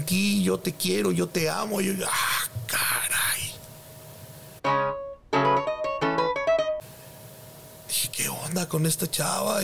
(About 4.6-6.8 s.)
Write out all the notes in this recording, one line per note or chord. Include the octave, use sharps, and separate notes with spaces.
C#3 G#3 C#4 C#5
C#3 F#3 A3 C#4 A4
B4
C#5
D#5
C#5
E3 A3 C#4 A4
B4
C#5
E5
D#5